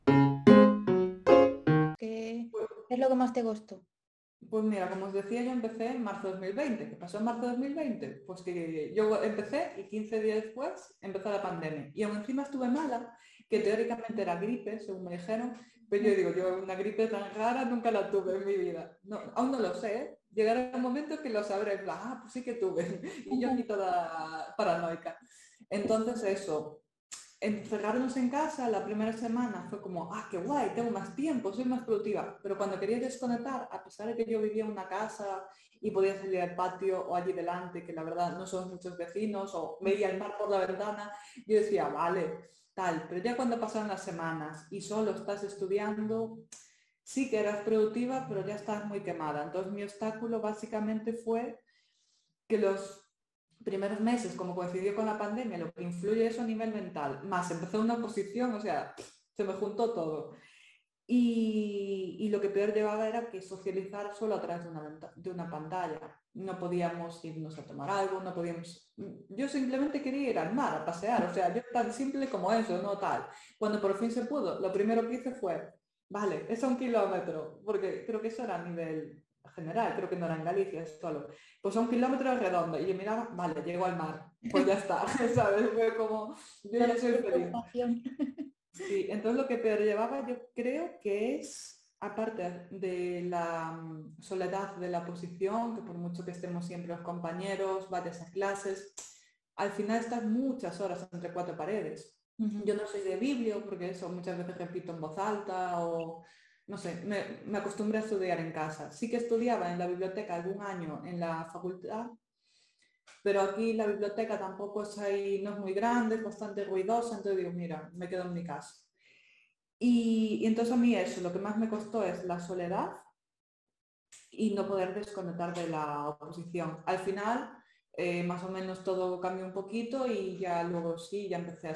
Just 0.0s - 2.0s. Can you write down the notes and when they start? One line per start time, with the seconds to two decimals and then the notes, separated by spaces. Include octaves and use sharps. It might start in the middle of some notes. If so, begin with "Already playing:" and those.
0.07 C#3
0.47 G#3 C4
0.87 F#3
1.27 C#4 F4 G#4 C5
1.67 D#3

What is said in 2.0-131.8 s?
¿Qué, pues es lo que más te costó? Pues mira, como os decía, yo empecé en marzo de 2020. ¿Qué pasó en marzo de 2020? Pues que yo empecé y 15 días después empezó la pandemia. Y aún encima estuve mala, que teóricamente era gripe, según me dijeron, pero yo digo, yo una gripe tan rara nunca la tuve en mi vida. No, aún no lo sé, ¿eh? llegará un momento que lo sabré, ah, pues sí que tuve. Y yo aquí toda paranoica. Entonces eso, encerrarnos en casa la primera semana fue como, ah, qué guay, tengo más tiempo, soy más productiva. Pero cuando quería desconectar, a pesar de que yo vivía en una casa y podía salir al patio o allí delante, que la verdad no somos muchos vecinos, o veía el mar por la ventana, yo decía, vale, tal. Pero ya cuando pasaron las semanas y solo estás estudiando, sí que eras productiva, pero ya estás muy quemada. Entonces mi obstáculo básicamente fue que los primeros meses, como coincidió con la pandemia, lo que influye eso a nivel mental, más empezó una posición, o sea, se me juntó todo. Y, lo que peor llevaba era que socializar solo a través de una, de una pantalla. No podíamos irnos a tomar algo, no podíamos... Yo simplemente quería ir al mar, a pasear, o sea, yo tan simple como eso, no tal. Cuando por fin se pudo, lo primero que hice fue, vale, es a un kilómetro, porque creo que eso era a nivel general, creo que no era en Galicia solo, pues a un kilómetro redondo y yo miraba, vale, llego al mar, pues ya está, ¿sabes? Fue como, yo ya soy feliz. Sí, entonces lo que peor llevaba yo creo que es, aparte de la mm, soledad de la posición, que por mucho que estemos siempre los compañeros, vayas a clases, al final estás muchas horas entre cuatro paredes. Yo no soy de biblio porque eso muchas veces repito en voz alta o no sé, me, me, acostumbré a estudiar en casa. Sí que estudiaba en la biblioteca algún año en la facultad, pero aquí la biblioteca tampoco es ahí, no es muy grande, es bastante ruidosa, entonces digo, mira, me quedo en mi casa. Y, entonces a mí eso, lo que más me costó es la soledad y no poder desconectar de la oposición. Al final, eh, más o menos todo cambió un poquito y ya luego sí, ya empecé a